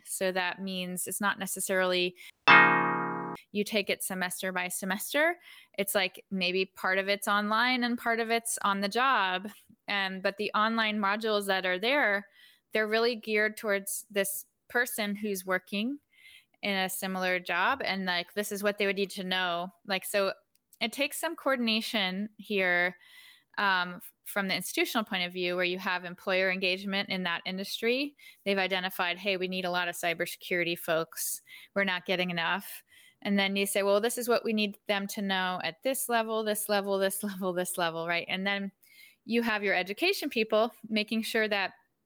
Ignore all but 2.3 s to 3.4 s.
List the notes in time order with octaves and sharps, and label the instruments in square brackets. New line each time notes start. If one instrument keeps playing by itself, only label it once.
[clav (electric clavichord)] C#3 F3 A#3 D#4 A5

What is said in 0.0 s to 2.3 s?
So that means it's not necessarily